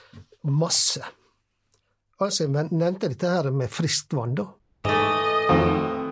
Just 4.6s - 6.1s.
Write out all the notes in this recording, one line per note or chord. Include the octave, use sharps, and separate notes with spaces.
G#2 E3 A3 D#5
F2 A2 D#3 F3 C4 F#4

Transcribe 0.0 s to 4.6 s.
Masse. Altså, jeg nevnte dette her med friskt vann, da.